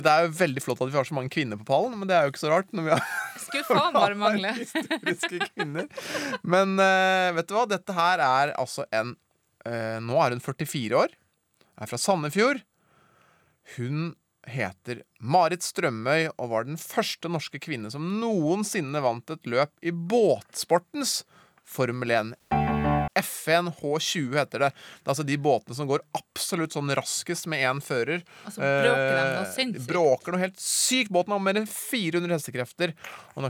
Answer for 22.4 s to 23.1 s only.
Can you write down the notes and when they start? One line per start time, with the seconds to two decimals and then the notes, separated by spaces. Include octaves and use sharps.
22.51 D2 G5
22.67 D2
22.84 D3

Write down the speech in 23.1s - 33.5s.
F1 H20 heter det. Det er altså de båtene som går absolutt sånn raskest med én fører. Og så bråker de noe Eh, sinnssykt. Bråker noe helt sykt. Båten har mer enn 400 hestekrefter. Og den